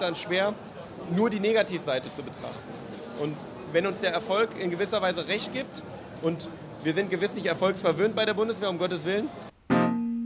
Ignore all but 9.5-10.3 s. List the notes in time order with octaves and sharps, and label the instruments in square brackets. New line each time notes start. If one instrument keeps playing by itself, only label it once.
[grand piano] C3 F3 C4 D#4 [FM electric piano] A#3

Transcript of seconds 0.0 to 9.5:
dann schwer, nur die Negativseite zu betrachten. Und wenn uns der Erfolg in gewisser Weise recht gibt, und wir sind gewiss nicht erfolgsverwöhnt bei der Bundeswehr, um Gottes Willen,